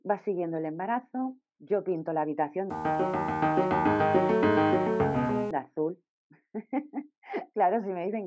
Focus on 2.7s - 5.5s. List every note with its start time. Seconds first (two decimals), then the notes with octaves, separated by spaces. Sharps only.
2.71 D#2
2.85 D#3
2.99 F#3
3.14 D#2
3.28 D#2
3.42 D#3
3.57 F#3
3.71 D#2
3.85 G#2
4.00 D#3
4.14 F#3
4.29 A3
4.43 G#2
4.57 D#3
4.72 F#3
4.86 A3
5.00 C#2
5.15 B2
5.29 G#3